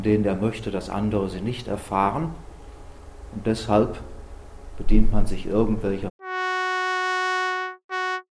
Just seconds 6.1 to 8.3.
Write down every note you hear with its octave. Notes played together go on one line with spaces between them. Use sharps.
F#4
F#4